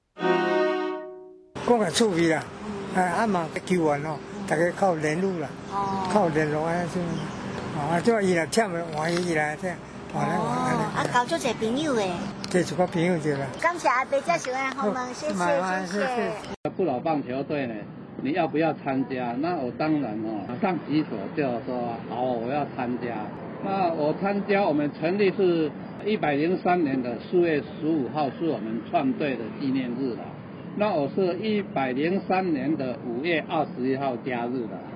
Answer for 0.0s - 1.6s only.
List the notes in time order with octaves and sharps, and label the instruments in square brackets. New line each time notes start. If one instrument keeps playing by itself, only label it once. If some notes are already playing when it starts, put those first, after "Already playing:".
[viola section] F3 G#3 C4 D#4 F#4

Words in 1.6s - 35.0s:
讲个趣味啦，哎，阿妈球员哦。大家靠联络啦，哦、靠联络啊，就啊，就伊来听的，我伊来这样，完了完了。啊，交足些朋友诶，这是个朋友对了。感谢阿伯介绍的好吗？谢谢谢谢。不老棒球队呢，你要不要参加？那我当然哦，马上举手就说好，我要参加。那我参加，我们成立是一百零三年的四月十五号，是我们创队的纪念日了。那我是一百零三年的五月二十一号加入的，